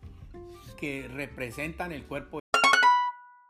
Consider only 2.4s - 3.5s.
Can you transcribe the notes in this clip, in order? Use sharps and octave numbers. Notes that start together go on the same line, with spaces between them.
F6
C#6
F#6
B5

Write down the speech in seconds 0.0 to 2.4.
que representan el cuerpo